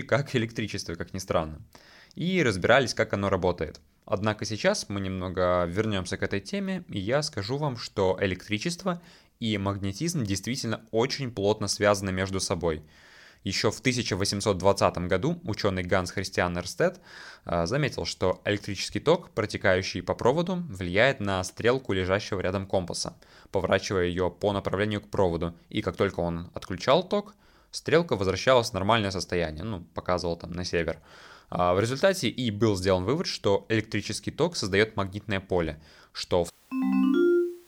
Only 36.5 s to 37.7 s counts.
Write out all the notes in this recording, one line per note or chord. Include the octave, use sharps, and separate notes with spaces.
C4
G3
C4
D4
F4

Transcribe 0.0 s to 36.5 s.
как электричество, как ни странно, и разбирались, как оно работает. Однако сейчас мы немного вернемся к этой теме, и я скажу вам, что электричество и магнетизм действительно очень плотно связаны между собой. Еще в 1820 году ученый Ганс Христиан Эрстед а, заметил, что электрический ток, протекающий по проводу, влияет на стрелку лежащего рядом компаса, поворачивая ее по направлению к проводу, и как только он отключал ток, стрелка возвращалась в нормальное состояние, ну, показывал там на север. А, в результате и был сделан вывод, что электрический ток создает магнитное поле, что в